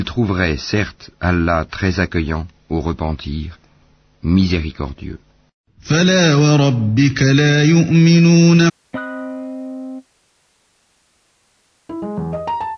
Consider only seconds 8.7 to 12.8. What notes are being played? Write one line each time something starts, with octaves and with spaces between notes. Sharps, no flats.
C4 D#5 B5 D#6 F#6
E4
G#3
E2
D#5
A#5
A5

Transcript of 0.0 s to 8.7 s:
trouveraient certes Allah très accueillant au repentir, miséricordieux. فلا وربك لا يؤمنون